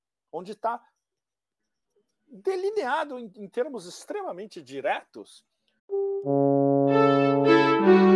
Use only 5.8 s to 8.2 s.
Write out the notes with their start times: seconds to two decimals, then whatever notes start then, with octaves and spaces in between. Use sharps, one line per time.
5.91 G4
6.26 C#3
6.90 A4
7.45 E4 A4
7.80 G3 F#4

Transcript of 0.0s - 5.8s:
onde está delineado em, em termos extremamente diretos